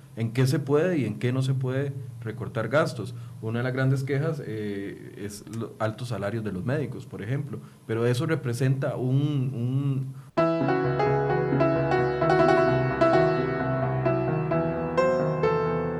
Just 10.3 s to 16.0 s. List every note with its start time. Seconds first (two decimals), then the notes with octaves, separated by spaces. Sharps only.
10.37 E3 E4
10.61 C#3
10.68 F#4
10.84 C#2
10.99 G#4
11.06 C#2
11.30 E3 F#4
11.52 C#3
11.60 E4
11.75 C#2
11.91 F#4
11.98 C#2
12.21 D#3 E4
12.30 F#4
12.39 E4
12.44 C3 F#4
12.57 E4
12.67 C2
12.90 C2
13.01 E4
13.13 D#3 F#4
13.37 C3
13.60 C2
13.82 C2
14.05 F#3 E4
14.28 D#3
14.51 E2 E4
14.74 E2
14.97 F#3 C5
15.19 D#3
15.43 E2 A4
15.66 E2